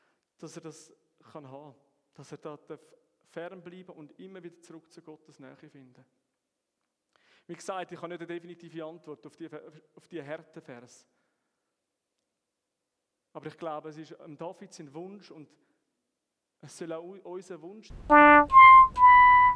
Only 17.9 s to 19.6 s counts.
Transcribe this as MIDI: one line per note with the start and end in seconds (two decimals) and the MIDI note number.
18.11 18.40 62
18.52 18.85 84
18.97 19.52 83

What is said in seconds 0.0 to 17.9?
dass er das kann haben, dass er da fernbleiben und immer wieder zurück zu Gottes Nähe finden. Wie gesagt, ich habe nicht eine definitive Antwort auf die, auf die Härtevers. Aber ich glaube, es ist David sein Wunsch und es soll auch unser Wunsch